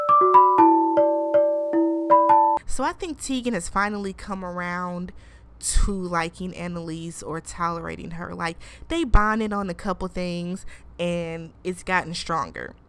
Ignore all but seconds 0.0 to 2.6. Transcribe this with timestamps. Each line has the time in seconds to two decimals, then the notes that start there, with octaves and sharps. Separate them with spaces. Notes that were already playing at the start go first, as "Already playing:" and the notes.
Already playing: D5 E6
0.09 D6
0.21 F#4
0.34 B5
0.58 E4 A5
0.97 D5
1.34 D5
1.73 E4
2.10 D5 B5
2.29 A5